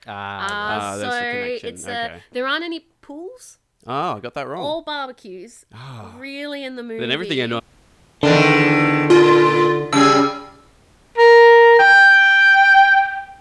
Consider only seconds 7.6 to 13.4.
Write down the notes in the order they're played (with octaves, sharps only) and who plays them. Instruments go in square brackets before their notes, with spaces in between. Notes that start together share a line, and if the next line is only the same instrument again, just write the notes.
[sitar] E2 D#3 D4 [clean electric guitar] D3
[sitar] A#2 [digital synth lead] F4
[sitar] C#3 G3 G#4 [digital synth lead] E6
[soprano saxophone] A#4
G5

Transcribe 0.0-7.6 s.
Ah, Uh, Ah, so that's the it's uh, Okay. there aren't any pools, Oh, I got that wrong. all barbecues. really in the movie. then everything I know